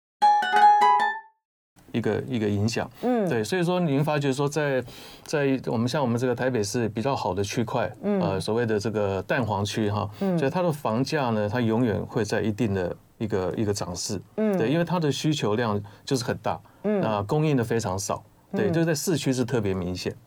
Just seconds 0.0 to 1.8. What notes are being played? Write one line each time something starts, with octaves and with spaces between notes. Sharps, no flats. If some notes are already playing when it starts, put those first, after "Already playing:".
D5 G#5
F#5
G#4 F#5
G#5
G#4 B5
A5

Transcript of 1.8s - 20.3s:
一个一个影响。嗯，对，所以说您发觉说在在我们像我们这个台北市比较好的区块，呃，所谓的这个蛋黄区哈，所以它的房价呢，它永远会在一定的。一个一个涨势，嗯，对，因为它的需求量就是很大，嗯，那供应的非常少，对，就在市区是特别明显，